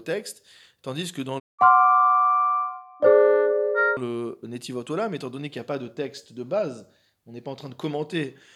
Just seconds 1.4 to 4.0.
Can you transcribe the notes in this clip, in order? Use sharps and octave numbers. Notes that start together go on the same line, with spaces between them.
F#5 C6 D6 F6
D4 G#4 C5 D5
A#4